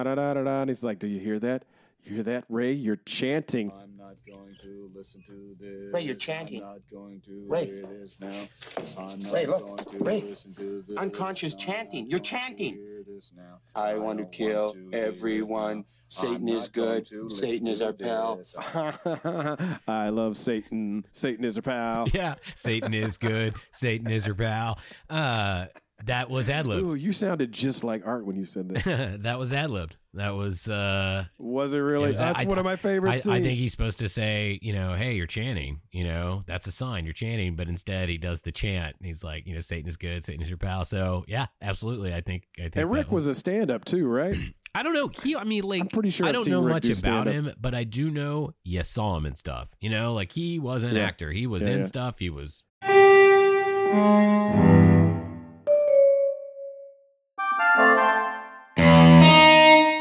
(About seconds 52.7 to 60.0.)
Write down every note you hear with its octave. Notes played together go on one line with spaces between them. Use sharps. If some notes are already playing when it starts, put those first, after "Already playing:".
G4
G4
G#3
E2 G2
D5
C#5
G5 D6
F5 A5 F6
A3 C4 D5 F5
G5 A5 C6
E2
D#4